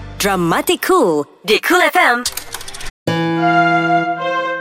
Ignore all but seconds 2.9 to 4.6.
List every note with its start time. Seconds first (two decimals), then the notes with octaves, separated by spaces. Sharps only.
3.07 E3
3.41 F5
4.20 C5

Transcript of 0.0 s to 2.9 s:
Dramatic Cool di Cool FM.